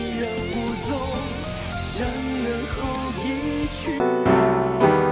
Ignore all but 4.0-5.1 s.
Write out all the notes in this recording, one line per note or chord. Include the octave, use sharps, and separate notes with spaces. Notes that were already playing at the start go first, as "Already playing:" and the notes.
Already playing: C3 F#3 B3 F#4 A4
C2 C3 F#3 A3
E2 D#3 G3 B3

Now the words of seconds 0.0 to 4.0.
人无踪，生人后一去